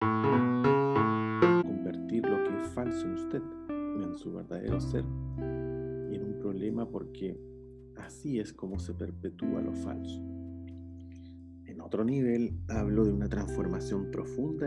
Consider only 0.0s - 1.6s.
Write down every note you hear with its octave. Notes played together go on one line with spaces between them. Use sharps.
A2
C#3
B2
C#3
A2
F3